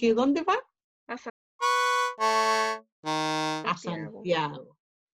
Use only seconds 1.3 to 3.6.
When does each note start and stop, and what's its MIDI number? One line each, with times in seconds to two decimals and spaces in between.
1.62 2.08 71
1.62 2.08 85
2.20 2.72 57
2.20 2.72 73
3.06 3.60 51